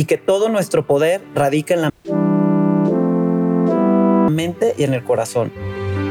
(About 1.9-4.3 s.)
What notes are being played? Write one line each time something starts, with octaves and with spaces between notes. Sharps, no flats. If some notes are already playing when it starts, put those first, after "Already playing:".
E3 G3 D4
F3 A3 C4
G3 B3 E4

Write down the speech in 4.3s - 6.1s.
mente y en el corazón.